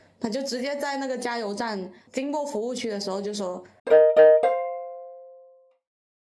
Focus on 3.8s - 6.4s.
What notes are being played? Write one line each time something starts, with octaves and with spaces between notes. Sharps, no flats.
C5
A#4 D#5
A#4 D#5
C5 F5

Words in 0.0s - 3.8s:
他就直接在那个加油站经过服务区的时候就说